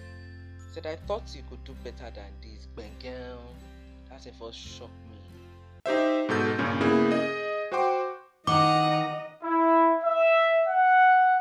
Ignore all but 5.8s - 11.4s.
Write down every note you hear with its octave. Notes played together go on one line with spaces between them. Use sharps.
D#4 G4 C5 E5
G#2 B2 A4 G6
G2 A#2 C#3 C#4
C#3 A#3 B3 E4 G#4
G#4 D#5 D#6
F#4 C5 F#5 G5 C6 D6
D#3 D#5 F#5 A#5 D6
E4
E5
F#5